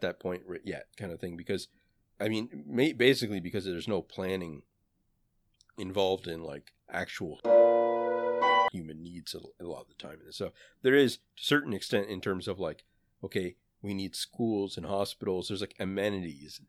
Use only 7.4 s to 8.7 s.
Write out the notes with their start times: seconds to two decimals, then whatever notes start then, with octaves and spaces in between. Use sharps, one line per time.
7.44 A#2 B4
8.41 G5 B5 C#6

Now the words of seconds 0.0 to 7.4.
that point yet, kind of thing. Because I mean, basically because there's no planning involved in like actual